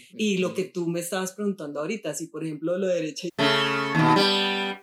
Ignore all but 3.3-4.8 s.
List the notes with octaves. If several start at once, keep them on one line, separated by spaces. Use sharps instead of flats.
C#3 A3
D#2 B2
G3 B3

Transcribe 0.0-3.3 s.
Y lo que tú me estabas preguntando ahorita, si por ejemplo lo de derecha e